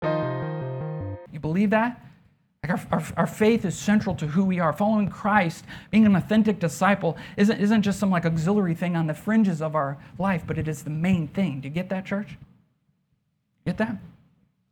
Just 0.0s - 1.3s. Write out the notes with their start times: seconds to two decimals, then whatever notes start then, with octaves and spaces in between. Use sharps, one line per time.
0.02 D#3 F3 D#4 C5 D#5
0.23 C3
0.42 D#3
0.61 C3
0.81 D#3
1.01 G2